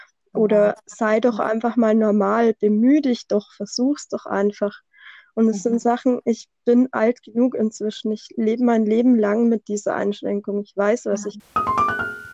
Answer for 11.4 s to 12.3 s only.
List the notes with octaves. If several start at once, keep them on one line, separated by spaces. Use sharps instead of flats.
D#6
C6
D6
F#6
F6